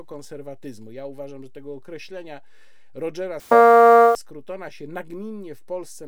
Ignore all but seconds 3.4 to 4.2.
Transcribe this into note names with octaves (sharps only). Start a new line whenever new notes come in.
A#3